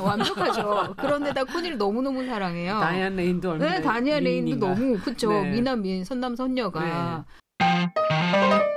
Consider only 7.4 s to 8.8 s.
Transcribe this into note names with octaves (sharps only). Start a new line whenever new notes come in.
F3 G5
D#5
D#3
F3
G3 D5
C5
D#5
D5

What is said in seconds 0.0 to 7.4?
완벽하죠. 그런데다 코니를 너무너무 사랑해요. 다이안 레인도 얼마나 네, 다이안 레인도 너무 그쵸. 네. 미남민 선남 선녀가 네.